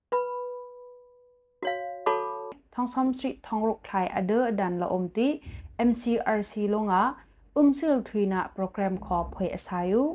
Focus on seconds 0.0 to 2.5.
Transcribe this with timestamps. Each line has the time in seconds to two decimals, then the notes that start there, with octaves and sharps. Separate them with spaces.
0.12 B4 B5
1.63 F#4 C#5 F5
2.06 F#4 A4 C#5 A5 B5 D6